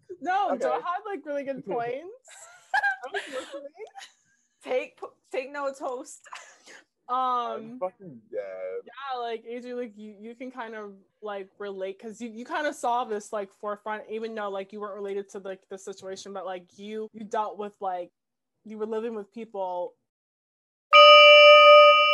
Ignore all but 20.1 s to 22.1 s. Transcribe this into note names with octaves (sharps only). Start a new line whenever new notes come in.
D5 D#6 D7 F#7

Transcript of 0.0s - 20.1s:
no, Okay. Joe had like really good points. I was listening. Take take notes, host. I'm Um, fucking dead. yeah, like Adri, like you you can kind of like relate because you you kind of saw this like forefront, even though like you weren't related to like the situation, but like you you dealt with like you were living with people